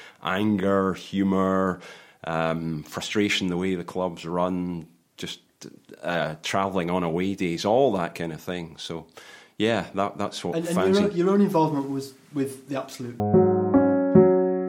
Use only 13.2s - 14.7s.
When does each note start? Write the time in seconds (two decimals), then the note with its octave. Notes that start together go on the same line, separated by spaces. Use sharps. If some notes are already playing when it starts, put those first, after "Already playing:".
Already playing: G#2
13.34 F#3
13.74 C#4
14.15 F#3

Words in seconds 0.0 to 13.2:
anger humour um, frustration the way the clubs run just uh, travelling on away days all that kind of thing. So yeah that, that's what and, and your, own, your own involvement was with the absolute